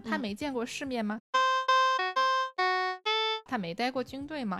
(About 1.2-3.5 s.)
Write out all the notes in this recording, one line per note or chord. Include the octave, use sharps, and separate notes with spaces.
C5
C5
F#4
C5
F#4
A4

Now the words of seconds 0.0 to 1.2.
他没见过世面吗？